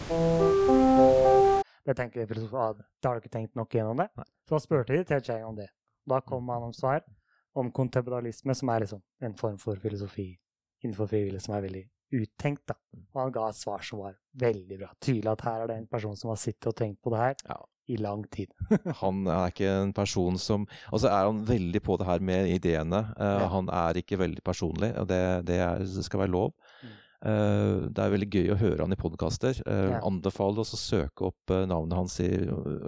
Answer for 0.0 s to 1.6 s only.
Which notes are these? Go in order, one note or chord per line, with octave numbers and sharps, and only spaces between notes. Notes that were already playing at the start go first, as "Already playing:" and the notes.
E3
G4
C4
C3
G4